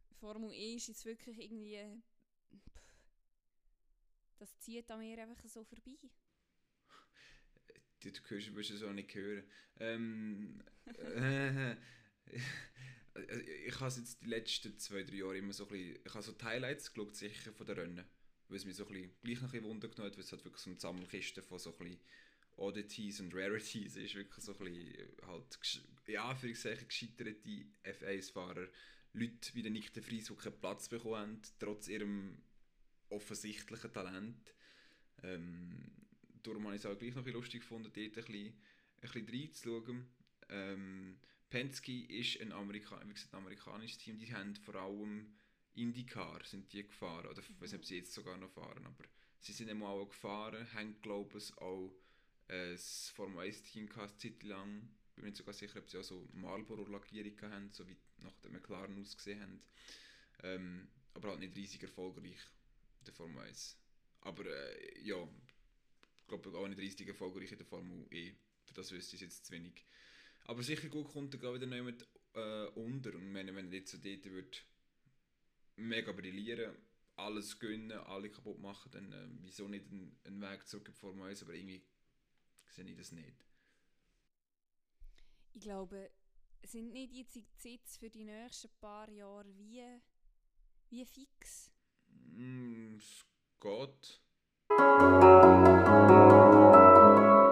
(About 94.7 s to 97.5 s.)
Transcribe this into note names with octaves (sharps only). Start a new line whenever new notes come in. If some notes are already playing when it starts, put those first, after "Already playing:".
Already playing: E4 G#4
C#4
F#2 C#4
F#3
F#2 E4
E4
G#2 C#4
F#3
G#2
C#4
G#2
C#4
F#2 E5
E4
G#2
C#5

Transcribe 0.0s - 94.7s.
Formel E ist jetzt wirklich irgendwie... Pff, das zieht an mir einfach so vorbei. Du, hörst, wirst es auch nicht hören. Ähm, äh, äh, ich habe jetzt die letzten zwei, drei Jahre immer so ein bisschen, ich habe so die Highlights geschaut, sicher von den Rennen, weil es mich so ein bisschen, gleich noch ein bisschen Wunder genommen hat, weil es halt wirklich so eine Sammelkiste von so ein bisschen Oddities und Rarities ist, wirklich so ein bisschen halt, ja, für sage, gescheiterte F1-Fahrer, Leute wie der Nick de Vries, die keinen Platz bekommen haben, trotz ihrem offensichtlichen Talent. Ähm, darum habe ich es auch gleich noch ein bisschen lustig gefunden, dort ein bisschen, ein bisschen reinzuschauen. Ähm, Penske ist ein, Amerika wie gesagt, ein amerikanisches Team, die haben vor allem IndyCar sind die gefahren, oder ich weiß nicht, ob sie jetzt sogar noch fahren, aber sie sind einmal auch gefahren, haben glaube ich auch ein Formel 1 Team gehabt, Zeit lang, ich bin mir sogar sicher, ob sie auch so Marlboro-Lackierung haben, so wie nach dem McLaren ausgesehen haben, ähm, aber halt nicht riesig erfolgreich, der Formel 1. Aber äh, ja, ich glaube auch nicht riesig erfolgreich in der Formel E, für das wüsste ich jetzt zu wenig. Aber sicher gut kommt er wieder jemand äh, unter. Und meine, wenn er jetzt so dort wird mega brillieren, alles gönnen, alle kaputt machen, dann äh, wieso nicht einen, einen Weg zurück in Formel 1, aber irgendwie sehe ich das nicht. Ich glaube, sind nicht jetzt die Sitze für die nächsten paar Jahre wie, wie fix? Mm, es geht.